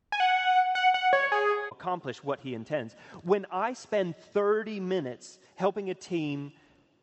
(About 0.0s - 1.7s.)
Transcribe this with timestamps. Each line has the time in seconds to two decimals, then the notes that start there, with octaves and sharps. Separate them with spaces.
0.12 G#5
0.20 F#5
0.75 F#5
0.94 F#5
1.13 C#5
1.32 G#4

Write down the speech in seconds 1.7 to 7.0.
accomplish what he intends. When I spend 30 minutes helping a team